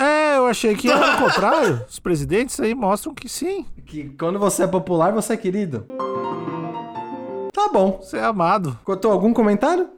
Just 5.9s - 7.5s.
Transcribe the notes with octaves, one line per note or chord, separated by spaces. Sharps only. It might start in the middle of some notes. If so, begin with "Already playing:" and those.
Already playing: C4
G3 C6
A#2
A#5
E3 C6
E3 A#5
A#3
A#5
A#3
A#2 A5
C4
G3